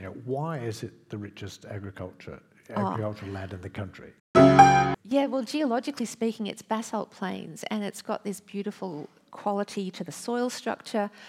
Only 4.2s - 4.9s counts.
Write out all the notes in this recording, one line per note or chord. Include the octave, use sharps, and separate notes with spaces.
C#2 C#3 F#3 E5
G5